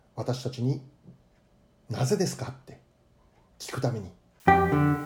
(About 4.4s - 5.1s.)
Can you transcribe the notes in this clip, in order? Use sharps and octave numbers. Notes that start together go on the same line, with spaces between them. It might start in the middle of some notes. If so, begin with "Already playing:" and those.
F2 G4
D3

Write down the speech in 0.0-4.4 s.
私たちになぜですかって聞くために